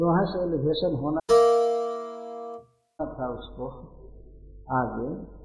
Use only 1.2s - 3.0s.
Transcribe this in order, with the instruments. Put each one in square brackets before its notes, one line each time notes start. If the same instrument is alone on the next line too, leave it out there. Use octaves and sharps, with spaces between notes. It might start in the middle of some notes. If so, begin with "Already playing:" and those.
[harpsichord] A#3 E4 A#4